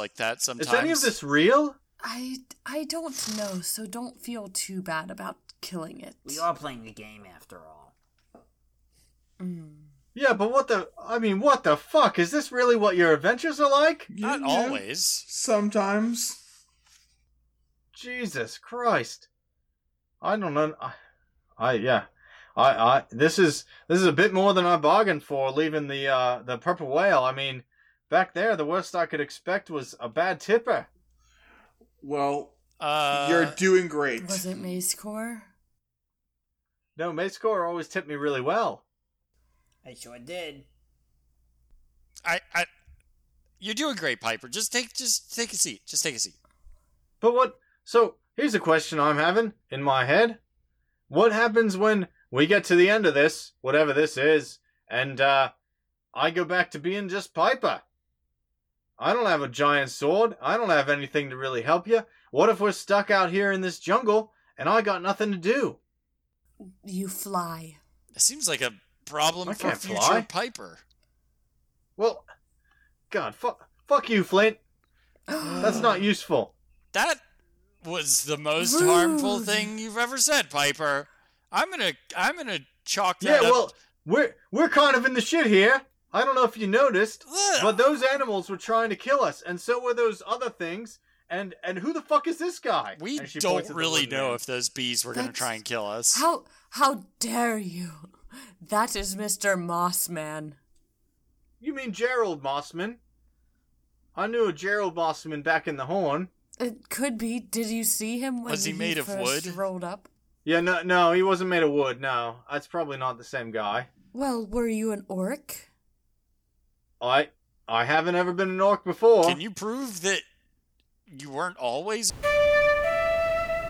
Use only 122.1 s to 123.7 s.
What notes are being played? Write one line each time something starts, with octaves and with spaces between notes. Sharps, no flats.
D5
E5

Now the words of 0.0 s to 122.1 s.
like that sometimes. Is any of this real? I I don't know, so don't feel too bad about killing it. We are playing a game after all. Yeah, but what the? I mean, what the fuck? Is this really what your adventures are like? Not Yeah, always. Sometimes. Jesus Christ. I don't know. I, I yeah. I, I, this is, this is a bit more than I bargained for leaving the, uh, the purple whale. I mean, back there, the worst I could expect was a bad tipper. Well, Uh, you're doing great. Was it Maze Core? No, Macecore always tipped me really well. I sure did. I, I, you're doing great, Piper. Just take, just take a seat. Just take a seat. But what, so here's a question I'm having in my head. What happens when we get to the end of this, whatever this is, and, uh, I go back to being just Piper? I don't have a giant sword. I don't have anything to really help you. What if we're stuck out here in this jungle and I got nothing to do? You fly. It seems like a problem I for can't future fly. Piper. Well, God, fuck, fuck you, Flint. That's not useful. That was the most Rude. harmful thing you've ever said, Piper. I'm gonna, I'm gonna chalk Yeah, that up. Yeah, well, we're we're kind of in the shit here. I don't know if you noticed, Ugh. but those animals were trying to kill us, and so were those other things. And and who the fuck is this guy? we don't points at the really know man. if those bees were gonna try and kill us. How how dare you? That is Mr. Mossman. You mean Gerald Mossman? I knew a Gerald Mossman back in the Horn. It could be. Did you see him when Was he made of first wood? rolled up? Yeah, no, no, he wasn't made of wood. No, that's probably not the same guy. Well, were you an orc? I I haven't ever been an orc before. Can you prove that you weren't always